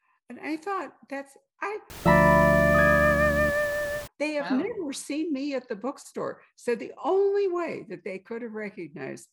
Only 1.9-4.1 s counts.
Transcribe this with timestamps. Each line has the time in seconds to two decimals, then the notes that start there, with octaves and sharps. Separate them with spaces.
2.06 D2 F3 D5 E5 A#5 B5
2.74 D#6 G#6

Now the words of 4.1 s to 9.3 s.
They have Wow. never seen me at the bookstore, so the only way that they could have recognized